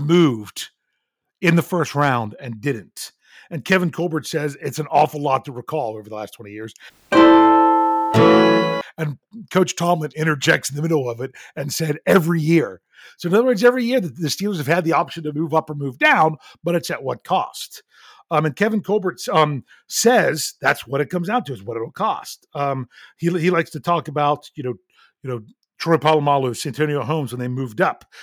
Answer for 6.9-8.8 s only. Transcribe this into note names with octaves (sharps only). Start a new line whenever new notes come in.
E4 A4 C5 D5
E3 F#3 A3 C#4 B4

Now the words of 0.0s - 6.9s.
moved in the first round and didn't. And Kevin Colbert says it's an awful lot to recall over the last 20 years.